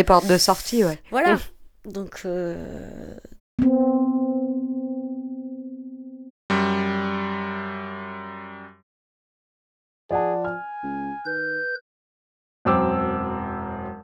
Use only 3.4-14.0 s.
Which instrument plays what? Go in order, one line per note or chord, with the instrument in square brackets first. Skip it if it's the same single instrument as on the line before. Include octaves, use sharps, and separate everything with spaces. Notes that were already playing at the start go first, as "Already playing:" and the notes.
[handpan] B3 C4
[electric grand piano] F#2 G3
[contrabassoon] F3 [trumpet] G#4 [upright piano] D5 F#5 A5
[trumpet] G#5 [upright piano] F6
[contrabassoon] C#2
[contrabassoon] D#3 [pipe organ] B4 G6
[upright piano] E1 F#2 C4 D6 E6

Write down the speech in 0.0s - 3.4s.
portes de sortie, ouais. Voilà. Donc, euh,